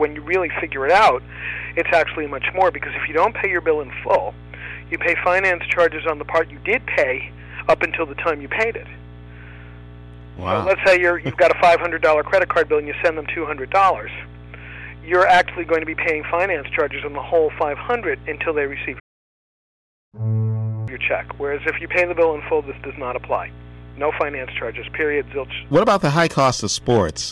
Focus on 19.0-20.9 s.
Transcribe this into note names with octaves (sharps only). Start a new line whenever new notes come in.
A2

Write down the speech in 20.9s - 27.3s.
your check. Whereas if you pay the bill in full, this does not apply. No finance charges. Period. Zilch. What about the high cost of sports?